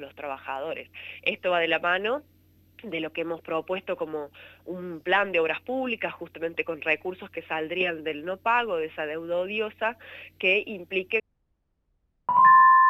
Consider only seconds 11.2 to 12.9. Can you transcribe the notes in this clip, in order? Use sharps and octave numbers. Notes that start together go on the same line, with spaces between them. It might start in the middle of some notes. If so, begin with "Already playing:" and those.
B5
C6
A6